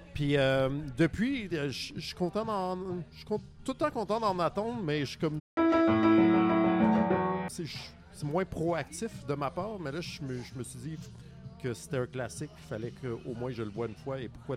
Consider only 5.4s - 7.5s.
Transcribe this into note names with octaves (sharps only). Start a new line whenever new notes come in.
E4
E4
A2
E4
F#3
F#3
E4
F#3
E2 A3
E2
E2 F#4